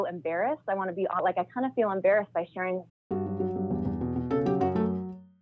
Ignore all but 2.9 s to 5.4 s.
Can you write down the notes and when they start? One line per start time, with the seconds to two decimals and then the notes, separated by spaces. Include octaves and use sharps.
3.11 G2 F#4
3.26 F#3
3.40 F#3
3.56 G2
3.70 E2
3.85 E2
4.01 B2
4.16 B2
4.31 C#3 A4
4.46 F#3 G4
4.60 F#2 F#4
4.75 F#3 A3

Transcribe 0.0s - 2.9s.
embarrassed. I want to be like i kind of feel embarrassed by sharing